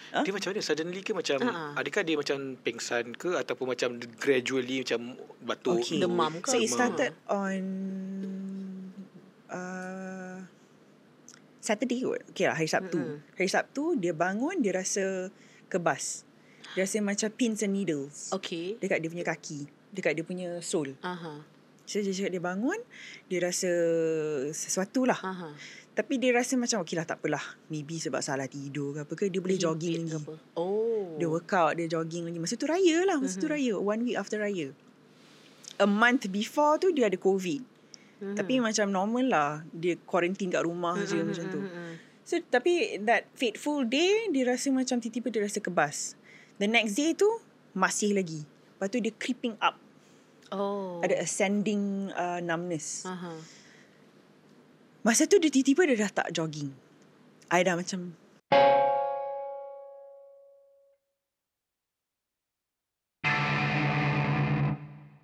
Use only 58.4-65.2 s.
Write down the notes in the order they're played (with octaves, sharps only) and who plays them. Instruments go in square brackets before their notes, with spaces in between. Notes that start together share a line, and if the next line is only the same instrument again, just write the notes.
[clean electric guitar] C5 C#5 F5 G#5
[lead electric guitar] C#2 D3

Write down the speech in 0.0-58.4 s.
Huh? Dia macam mana? Suddenly ke macam Ha-ha. adakah dia macam pengsan ke ataupun macam gradually macam batuk? Okay. Demam ke? So it started on uh, Saturday kot. Okay lah, hari Sabtu. Mm-mm. Hari Sabtu, dia bangun, dia rasa kebas. Dia rasa macam pins and needles. Okay. Dekat dia punya kaki. Dekat dia punya sole. Aha. So dia cakap dia bangun, dia rasa sesuatu lah. Aha. Tapi dia rasa macam okay lah tak apalah. Maybe sebab salah tidur ke apa ke. Dia boleh jogging lagi. apa? Oh. Dia workout, dia jogging lagi. Masa tu raya lah. Masa tu Mhm. raya. One week after raya. A month before tu dia ada COVID. Mhm. Tapi macam normal lah. Dia quarantine kat rumah je Mhm, macam tu. mhm, mhm. So tapi that fateful day, dia rasa macam tiba-tiba dia rasa kebas. The next day tu, masih lagi. Lepas tu dia creeping up. Oh. Ada ascending uh, numbness. Aha. Masa tu dia tiba-tiba dia dah tak jogging. I dah macam,